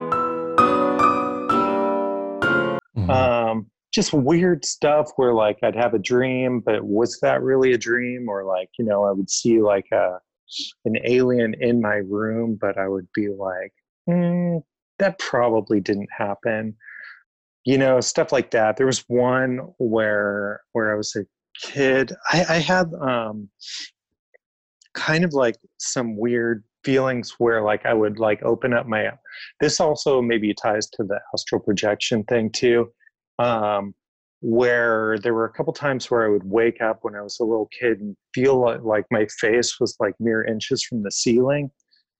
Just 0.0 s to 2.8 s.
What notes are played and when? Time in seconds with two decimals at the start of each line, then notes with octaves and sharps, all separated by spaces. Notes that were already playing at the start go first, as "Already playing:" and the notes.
Already playing: E3 G#3 B3
0.12 E6
0.58 F#3 B3 D4 D#6
0.99 D6
1.03 D#6
1.49 G3 A#3 D4 E6
2.42 C#3 F3 A3 F6